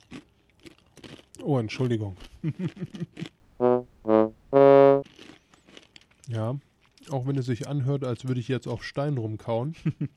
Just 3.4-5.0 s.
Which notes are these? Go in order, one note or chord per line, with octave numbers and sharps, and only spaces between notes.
B2
A2
C#3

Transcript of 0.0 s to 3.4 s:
Oh, Entschuldigung.